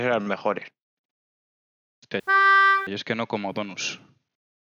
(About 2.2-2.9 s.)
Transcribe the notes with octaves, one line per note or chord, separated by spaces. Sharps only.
G4